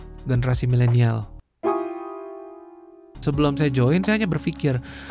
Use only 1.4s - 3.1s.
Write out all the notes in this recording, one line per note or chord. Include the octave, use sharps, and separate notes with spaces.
E4 F4 G4 G#5 C#6 D#6